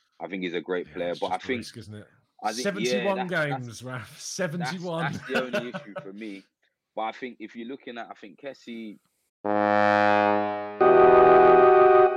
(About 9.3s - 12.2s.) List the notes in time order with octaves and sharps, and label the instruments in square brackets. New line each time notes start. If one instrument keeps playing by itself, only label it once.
[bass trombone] G#2
[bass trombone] E2 [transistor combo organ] F#4 G4 D#5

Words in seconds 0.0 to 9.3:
I think he's a great Yeah, player. But I think risk, isn't it? I think- Seventy-one that's- that's- games, Raf. that's, Seventy-one. that's the only issue for me. But I think if you're looking at, I think Kessie,